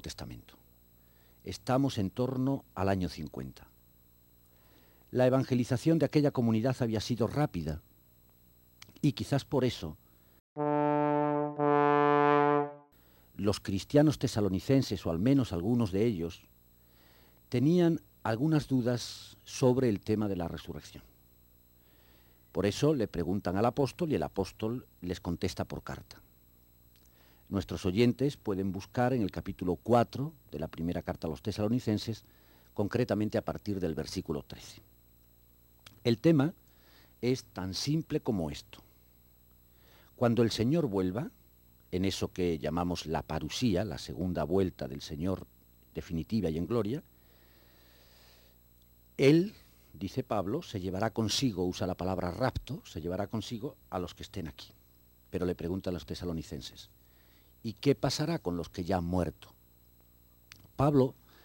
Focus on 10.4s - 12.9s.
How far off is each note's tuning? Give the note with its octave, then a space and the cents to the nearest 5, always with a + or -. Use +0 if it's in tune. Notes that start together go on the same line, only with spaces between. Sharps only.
D3 +10
D3 -15